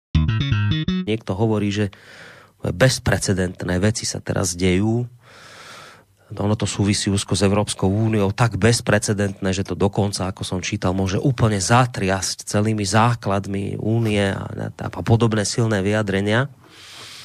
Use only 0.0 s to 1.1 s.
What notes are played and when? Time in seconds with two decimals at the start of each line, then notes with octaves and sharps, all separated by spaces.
0.15 D#2
0.28 A2
0.40 C#3
0.51 G#2
0.71 D#3
0.88 F#3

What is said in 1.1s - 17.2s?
niekto hovorí, že bezprecedentné veci sa teraz dejú ono to súvisí úzko s Európskou úniou, tak bezprecedentné, že to dokonca, ako som čítal, môže úplne zatriasť celými základmi únie a, a podobné silné vyjadrenia.